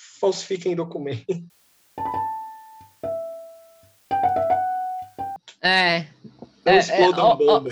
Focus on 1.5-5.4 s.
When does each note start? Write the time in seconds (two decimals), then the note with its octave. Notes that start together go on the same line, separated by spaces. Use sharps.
1.98 A5
2.05 B5
2.14 A5
3.03 E5
4.11 G5
4.23 F#5
4.36 E5
4.50 F#5
5.19 G5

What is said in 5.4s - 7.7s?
É, não é, explodam é, bomba.